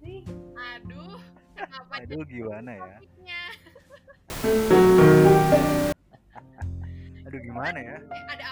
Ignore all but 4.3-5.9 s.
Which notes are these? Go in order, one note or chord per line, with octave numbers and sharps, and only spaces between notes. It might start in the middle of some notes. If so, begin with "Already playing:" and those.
A3
F#3
D#3
G4
D4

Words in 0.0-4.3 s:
sih? aduh kenapa aduh gimana ya?